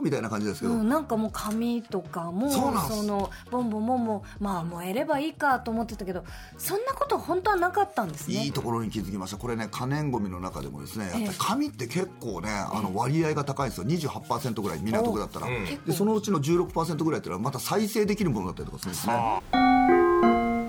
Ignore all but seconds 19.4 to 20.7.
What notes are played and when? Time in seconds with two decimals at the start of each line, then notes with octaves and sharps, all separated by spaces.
19.53 C4 F#5
19.89 F4 G#4
20.23 A#3 F5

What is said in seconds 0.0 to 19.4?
みたいな感じですけど。うん、なんかもう紙とかもそうなんですのボンボンボンボンまあ燃えればいいかと思ってたけどそんなこと本当はなかったんですねいいところに気づきました。これね、可燃ゴミの中でもですね、やっぱり紙って結構ね、あの割合が高いんですよ。28%ぐらい、港区だったら。で、そのうちの16%ぐらいっていうのはまた再生できるものだったりとかするんですね。